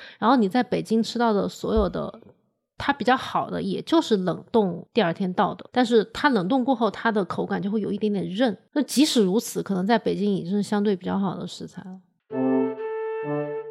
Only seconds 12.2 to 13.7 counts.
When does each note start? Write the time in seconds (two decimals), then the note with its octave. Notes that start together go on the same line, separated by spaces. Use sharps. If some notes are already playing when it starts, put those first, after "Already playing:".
12.31 C3 A4
12.77 A4
13.24 D3